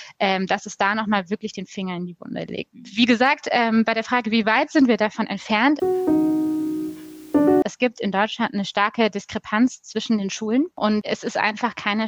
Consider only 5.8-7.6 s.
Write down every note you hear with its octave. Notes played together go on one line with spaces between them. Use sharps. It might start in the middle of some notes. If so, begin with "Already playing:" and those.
F#4
D#4
D4
F#4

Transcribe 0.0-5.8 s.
ähm, dass es da nochmal wirklich den Finger in die Wunde legt. Wie gesagt, ähm, bei der Frage, wie weit sind wir davon entfernt?